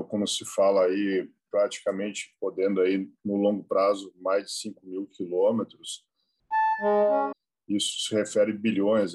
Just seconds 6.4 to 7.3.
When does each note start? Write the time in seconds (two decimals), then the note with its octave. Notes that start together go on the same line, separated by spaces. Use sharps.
6.52 A5
6.81 G#3
7.09 C#4